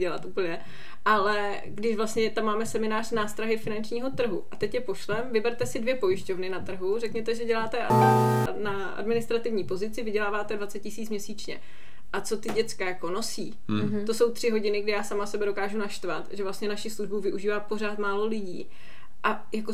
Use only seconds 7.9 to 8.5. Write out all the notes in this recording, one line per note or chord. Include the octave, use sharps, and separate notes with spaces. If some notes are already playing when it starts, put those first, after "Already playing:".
Already playing: B2 A3 A5
G5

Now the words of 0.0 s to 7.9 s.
dělat úplně, ale když vlastně tam máme seminář nástrahy finančního trhu a teď je pošlem, vyberte si dvě pojišťovny na trhu, řekněte, že děláte